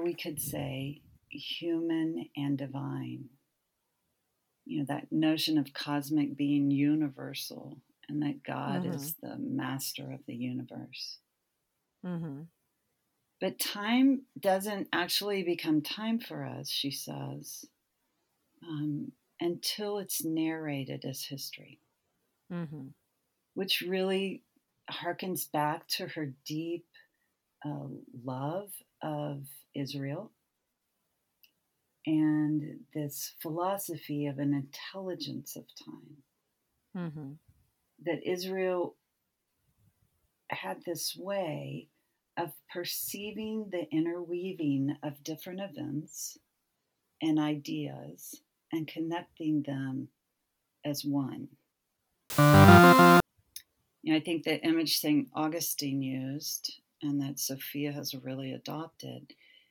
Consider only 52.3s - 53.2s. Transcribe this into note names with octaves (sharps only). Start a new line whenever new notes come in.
D3
G2
F3
C4
F3